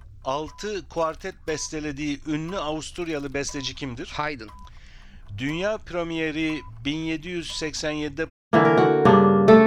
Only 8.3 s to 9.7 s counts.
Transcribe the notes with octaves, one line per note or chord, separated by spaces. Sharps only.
D3 E3 A#3
A#4
F#4
G2 C#3 A#3 D4
A3 A4